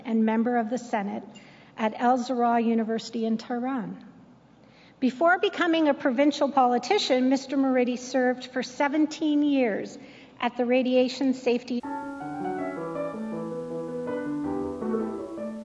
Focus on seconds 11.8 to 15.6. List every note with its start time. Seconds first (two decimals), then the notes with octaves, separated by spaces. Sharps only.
11.83 C#4 A5
12.02 C#4
12.20 D3 F#5
12.34 G5
12.40 F#3 F#5
12.58 C#4 E5
12.76 E3
12.95 C#4 D5
13.13 A3
13.32 E3
13.51 B3
13.70 E3
13.88 B3
14.06 D4 B4
14.26 D3
14.44 E2 G4
14.63 E2
14.81 A3 F#4
14.93 A4
15.00 E4 G4
15.18 E4 C#5
15.37 A3 D5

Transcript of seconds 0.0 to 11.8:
and member of the Senate at Al Zahra University in Tehran. Before becoming a provincial politician, Mr. Moridi served for 17 years at the Radiation Safety